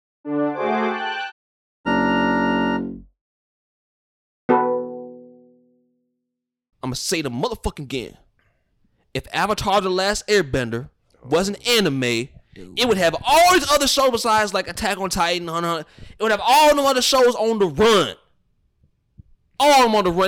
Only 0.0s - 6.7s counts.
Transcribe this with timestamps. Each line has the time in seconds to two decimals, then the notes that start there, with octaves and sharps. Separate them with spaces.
0.24 D3 D4
0.53 A3 F#4 G#4 C5 D6
0.88 G5 A5 F#6
1.86 F#1 D4 A#5 F6
4.49 B3 F#4 A4 B4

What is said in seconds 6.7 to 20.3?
I'm gonna say the motherfucking again. If Avatar: The Last Airbender was an anime, it would have all these other shows besides like Attack on Titan. Hunter, Hunter. It would have all the other shows on the run. All of them on the run.